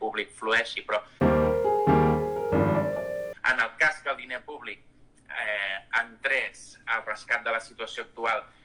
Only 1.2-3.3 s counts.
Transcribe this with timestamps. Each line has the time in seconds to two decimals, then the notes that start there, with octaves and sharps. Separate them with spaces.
1.21 D#2 D#3 G3 A#3 C5
1.42 A#4
1.64 G#4
1.87 D#2 D#3 G3 A#3 G#4
2.03 A#4
2.20 G#4
2.36 A#4
2.52 G#1 G2 F3 D5
2.75 D5
2.87 C5
2.96 D5